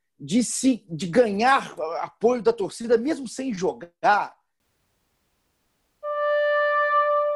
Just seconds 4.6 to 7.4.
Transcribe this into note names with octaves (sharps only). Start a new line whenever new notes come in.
D5